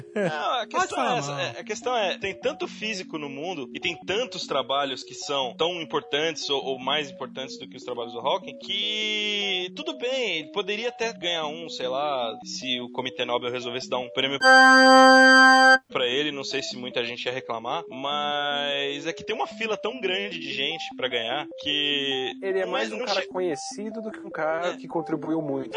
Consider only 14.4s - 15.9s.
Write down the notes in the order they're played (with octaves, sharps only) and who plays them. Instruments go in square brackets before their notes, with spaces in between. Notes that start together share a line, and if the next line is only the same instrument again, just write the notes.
[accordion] C4 G6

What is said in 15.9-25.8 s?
pra ele, não sei se muita gente ia reclamar, mas é que tem uma fila tão grande de gente pra ganhar que Ele é mais um não cara che- conhecido do que um cara que contribuiu muito.